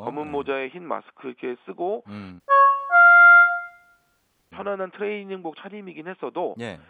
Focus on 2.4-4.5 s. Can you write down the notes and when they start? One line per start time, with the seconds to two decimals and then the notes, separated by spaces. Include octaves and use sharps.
2.50 C#5
2.92 F5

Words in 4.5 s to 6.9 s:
편안한 트레이닝복 차림이긴 했어도 예.